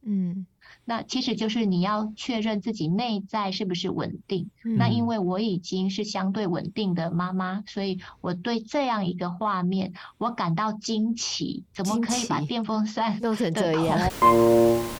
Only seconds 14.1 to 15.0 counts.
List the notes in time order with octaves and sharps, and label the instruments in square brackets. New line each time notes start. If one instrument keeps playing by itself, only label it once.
[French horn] A#2 [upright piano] C6